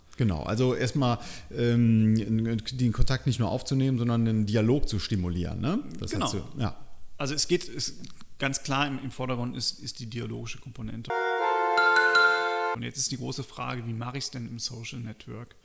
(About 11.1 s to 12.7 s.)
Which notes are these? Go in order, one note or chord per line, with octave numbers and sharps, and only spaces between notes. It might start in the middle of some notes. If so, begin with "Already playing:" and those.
Already playing: F#4 A#4 F5
F4 A4 C5 F5 A5
F6
F#6
F6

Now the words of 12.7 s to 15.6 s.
Und jetzt ist die große Frage, wie mache ich es denn im Social Network?